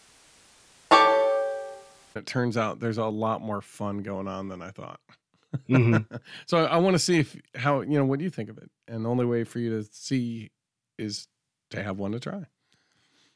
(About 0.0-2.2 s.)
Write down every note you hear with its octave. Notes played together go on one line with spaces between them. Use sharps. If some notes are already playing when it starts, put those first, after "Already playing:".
G4 A4 C#5 A5